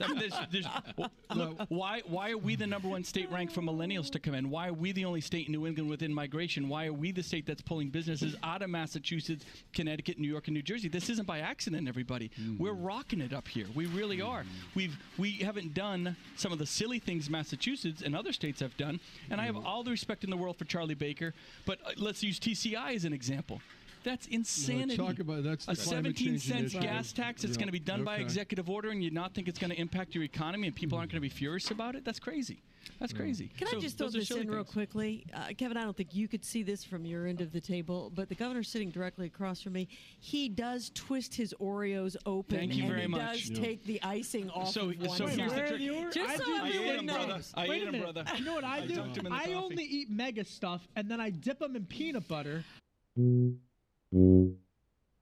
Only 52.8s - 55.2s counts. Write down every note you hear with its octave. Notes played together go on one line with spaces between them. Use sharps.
B2
F#2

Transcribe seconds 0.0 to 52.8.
I mean, there's, there's, look, why why are we the number one state ranked for millennials to come in? Why are we the only state in New England within migration? Why are we the state that's pulling businesses out of Massachusetts, Connecticut, New York, and New Jersey? This isn't by accident, everybody. Mm. We're rocking it up here. We really are. Mm. We've we haven't done some of the silly things Massachusetts and other states have done, and I have mm. all the respect in the world for Charlie Baker. But uh, let's use TCI as an example. That's insanity. talk about- that's the a 17 cents initiative. gas tax that's Yeah, going to be done by executive order, and you not think it's going to impact your economy, and people aren't going to be furious about it. That's crazy. That's crazy. Can So I just throw those are this silly in real quickly? Uh, Kevin, I don't think you could see this from your end of the table, but the governor's sitting directly across from me. He does twist his Oreos open. Thank you and very he much. does Yeah. take the icing off So- of one so here's the trick. the Just I so do I ate everyone him, brother. knows. I Wait ate him, brother. You know what I I do? dunked him in the I coffee. only eat mega stuff, and then I dip them in peanut butter